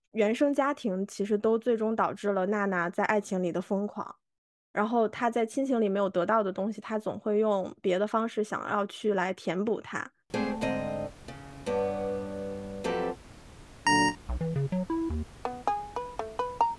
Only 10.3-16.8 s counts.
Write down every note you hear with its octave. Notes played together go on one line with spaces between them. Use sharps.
G#3 A3 C4 D4 G#4 C5
G#2 D3 C4 D#5
C#3
G2 G3 B3 C#5
F2 F#3 C4 G4 A4 B4
A#2 D3 F#3 A#5
B1
E3
C#3
F#3
E4
D#2
B3
G#4
B4
A3
B4
A#5